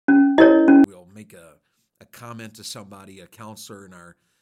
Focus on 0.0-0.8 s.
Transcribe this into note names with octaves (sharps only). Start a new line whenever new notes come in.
C#4
E4 A#4 C#5 D#5
C#4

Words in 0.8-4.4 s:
We'll make a, a comment to somebody, a counselor in our